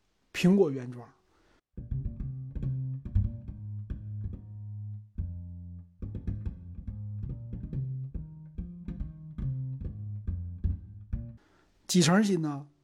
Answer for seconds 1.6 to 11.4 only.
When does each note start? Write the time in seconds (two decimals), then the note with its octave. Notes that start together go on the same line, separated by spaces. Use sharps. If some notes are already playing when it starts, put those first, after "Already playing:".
1.77 A#2
1.91 C3
2.05 A#2
2.20 C3
2.55 D#3
2.63 C3
3.05 A#2
3.15 G#2
3.24 A#2
3.48 G#2
3.90 G#2
4.24 F2
4.33 G#2
5.18 F2
6.02 G#2
6.15 F2
6.27 G#2
6.46 F2
6.78 F2
6.87 G#2
7.23 C3
7.29 A#2
7.53 F3
7.63 D#3
7.73 C3
8.15 D#3
8.58 F3
8.88 F3
9.00 D#3
9.38 A#2
9.42 C3
9.81 F2
9.85 G#2
10.27 F2
10.64 F2
10.70 G#2
11.13 A#2